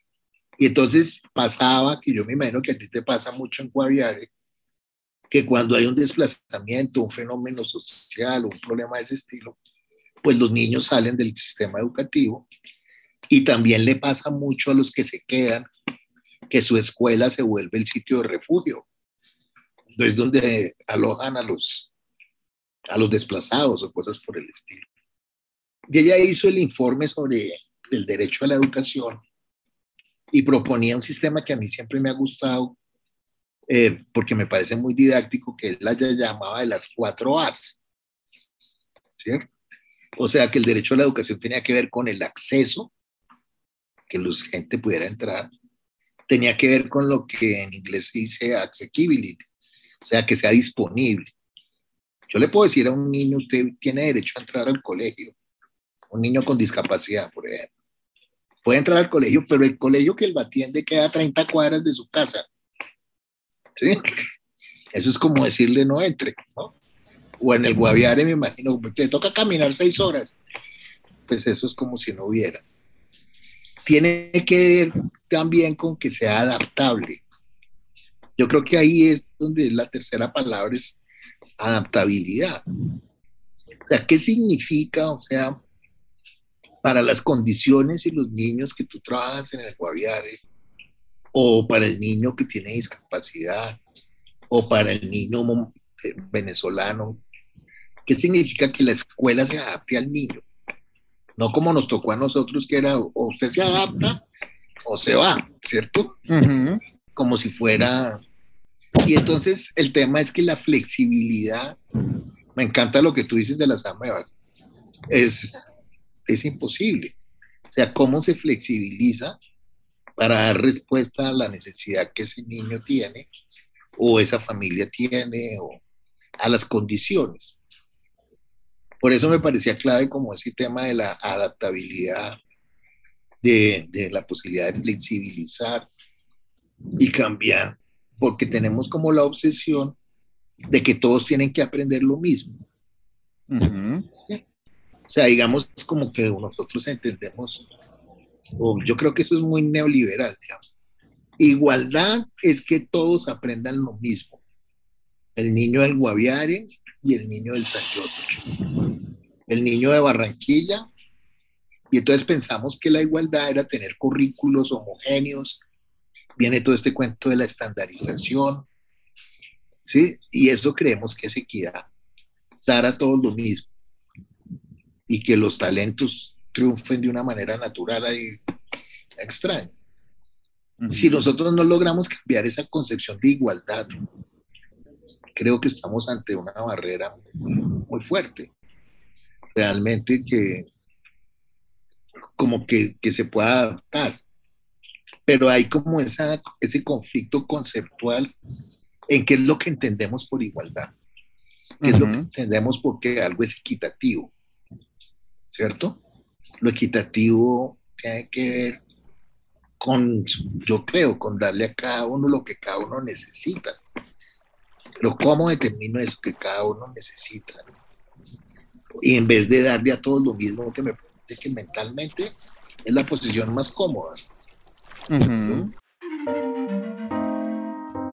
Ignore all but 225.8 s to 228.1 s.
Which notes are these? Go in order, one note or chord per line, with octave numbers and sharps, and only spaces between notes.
F4
D#4
D4
C4 A#4 D5
D4
C4
C4
G3
A3
A3
A3 C4 D#4
C4 D#4